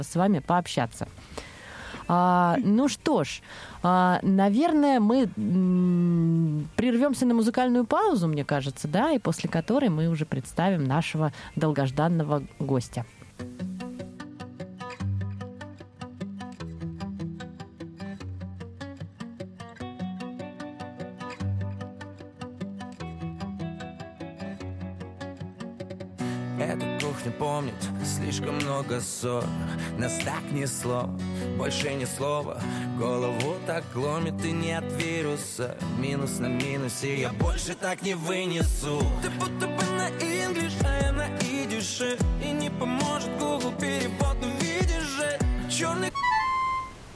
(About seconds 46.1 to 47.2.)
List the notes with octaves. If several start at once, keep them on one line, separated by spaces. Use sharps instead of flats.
C#6
B5
A5
C6